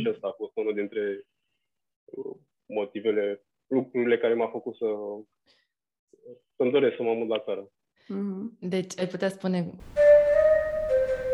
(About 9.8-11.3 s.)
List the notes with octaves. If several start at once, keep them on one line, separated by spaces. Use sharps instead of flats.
D5
D5
D#5
C5
C5